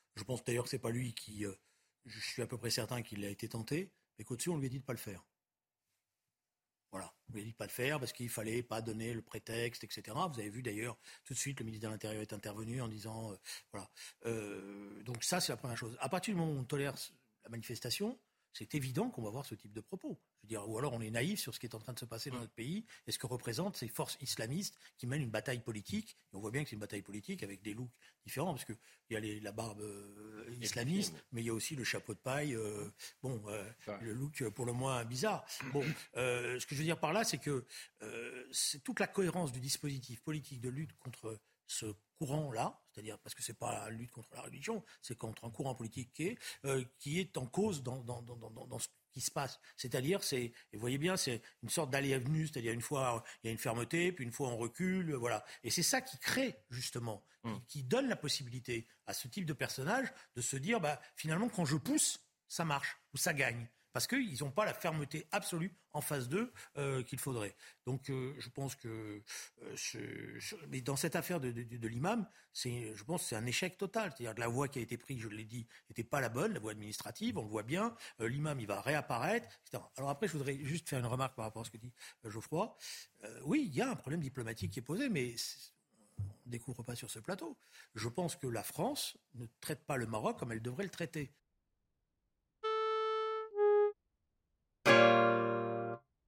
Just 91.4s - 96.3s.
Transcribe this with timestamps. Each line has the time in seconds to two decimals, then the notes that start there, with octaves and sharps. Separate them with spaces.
92.64 A4
93.54 G#4
94.86 A#2 G3 A#3 F4 C#5